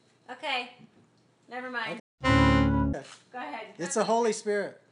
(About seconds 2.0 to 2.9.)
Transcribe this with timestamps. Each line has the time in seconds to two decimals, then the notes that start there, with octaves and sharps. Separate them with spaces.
2.24 D2 A2 C4 C#4 B5 F#6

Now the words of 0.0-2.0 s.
Okay. Never mind.